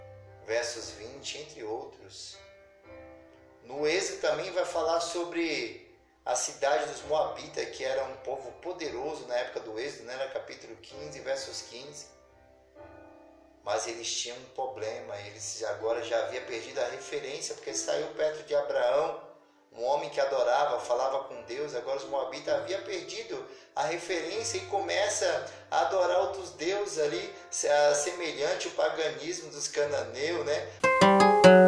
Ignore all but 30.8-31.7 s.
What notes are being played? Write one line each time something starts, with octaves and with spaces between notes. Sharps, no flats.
C5
G3
G#4
F#3